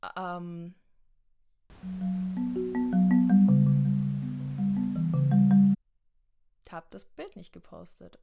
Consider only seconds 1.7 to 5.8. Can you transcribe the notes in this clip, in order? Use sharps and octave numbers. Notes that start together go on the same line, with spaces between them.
F#3
F#3
F#3
B3
F#4
B3
F#3
B3
G3
C#3
C#3
G3
C#3
B3
C#3
G3
B3
E3
C#3
G3
G3